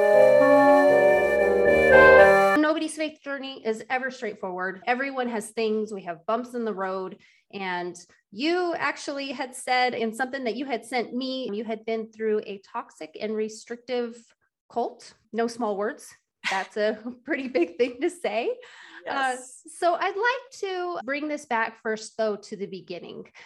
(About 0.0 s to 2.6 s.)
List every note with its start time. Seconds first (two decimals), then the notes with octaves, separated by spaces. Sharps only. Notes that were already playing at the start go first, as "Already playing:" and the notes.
Already playing: G#3 D5
0.14 C3
0.39 C#4
0.64 F#3
0.90 C#2
1.16 C#2
1.40 G3 D5
1.66 D#2 D5
1.91 D#2 C5
2.17 G3 D5